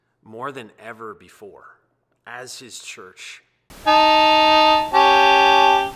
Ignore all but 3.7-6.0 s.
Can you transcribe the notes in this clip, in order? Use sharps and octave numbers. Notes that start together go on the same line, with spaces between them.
D#4 A5
C#4 G4 A5